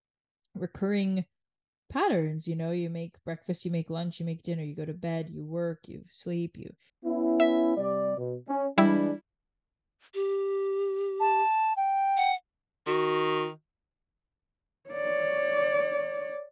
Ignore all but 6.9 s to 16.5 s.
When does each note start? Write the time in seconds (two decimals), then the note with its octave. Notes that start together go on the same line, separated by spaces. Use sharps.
7.05 B3 C#4 E4
7.40 E5
7.77 C3 G3 D5
8.17 B2
8.48 C#4
8.78 E3 G3 G#3 D4 E4
10.14 G4
11.20 A5
11.77 G5
12.17 F#5
12.87 D#3 F#4
14.90 C#5 D5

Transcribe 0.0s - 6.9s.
recurring patterns you know you make breakfast you make lunch you make dinner you go to bed you work you sleep you